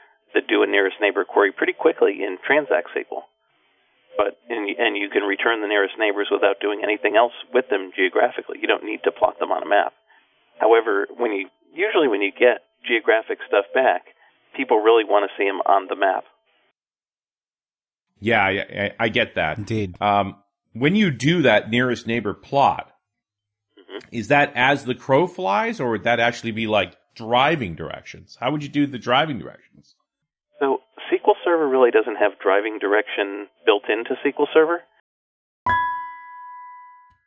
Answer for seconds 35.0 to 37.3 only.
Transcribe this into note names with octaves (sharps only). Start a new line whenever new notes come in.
B5 G#6